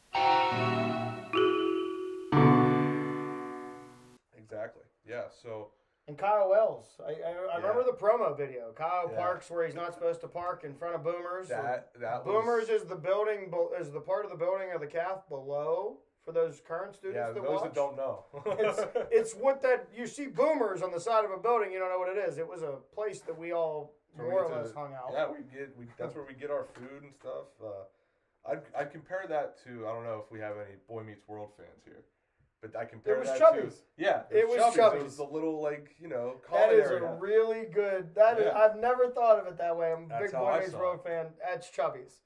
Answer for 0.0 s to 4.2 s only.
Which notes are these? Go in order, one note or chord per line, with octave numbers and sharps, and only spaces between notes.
F#4 C5 E5 F#5 G5 A#5
A#2 G3
E4 F#4 G#4
B2 D3